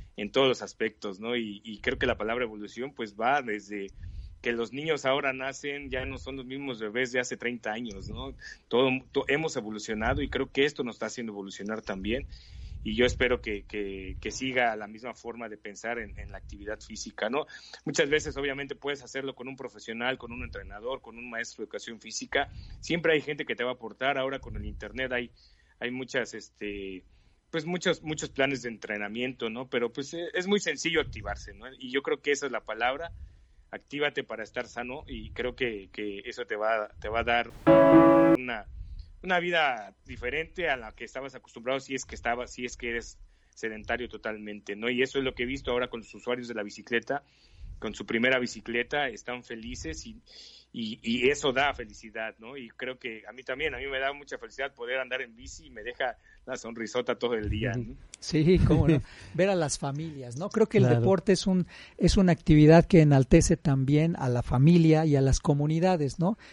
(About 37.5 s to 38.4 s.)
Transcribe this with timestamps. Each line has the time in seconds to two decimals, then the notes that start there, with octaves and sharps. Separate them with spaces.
37.67 E3 C#4 E4
37.92 E3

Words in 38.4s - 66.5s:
una, una vida diferente a la que estabas acostumbrado si es que estabas, si es que eres sedentario totalmente, ¿no? Y eso es lo que he visto ahora con los usuarios de la bicicleta, con su primera bicicleta, están felices y, y, eso da felicidad, ¿no? Y creo que a mí también, a mí me da mucha felicidad poder andar en bici y me deja la sonrisota todo el día. Sí, cómo no. Ver a las familias, ¿no? Creo que el deporte es un es una actividad que enaltece también a la familia y a las comunidades, ¿no?